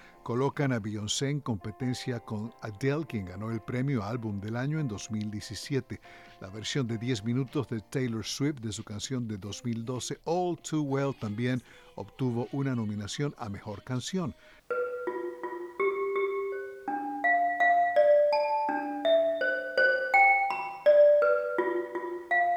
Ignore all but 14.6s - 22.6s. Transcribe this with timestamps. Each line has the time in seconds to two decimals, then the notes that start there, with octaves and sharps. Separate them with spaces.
14.71 B4
15.07 F4
15.44 F4
15.80 G4
16.16 G4
16.52 C5
16.88 D4
17.24 F5
17.60 F5
17.96 D5
18.32 A5
18.69 D4
19.05 E5
19.41 C5
19.78 C5
20.14 G5
20.50 B5
20.86 D5
21.22 B4
21.58 F4
21.95 F4
22.31 F5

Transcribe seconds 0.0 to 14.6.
colocan a Beyoncé en competencia con Adele, quien ganó el premio Álbum del Año en 2017. La versión de 10 minutos de Taylor Swift de su canción de 2012, All Too Well, también obtuvo una nominación a Mejor Canción.